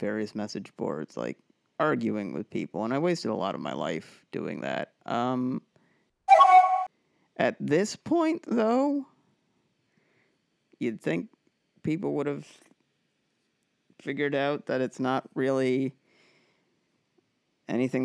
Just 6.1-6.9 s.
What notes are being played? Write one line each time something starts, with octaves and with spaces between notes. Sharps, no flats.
G5
E5
C#6
F#5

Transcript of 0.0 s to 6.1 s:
various message boards, like arguing with people, and I wasted a lot of my life doing that. Um,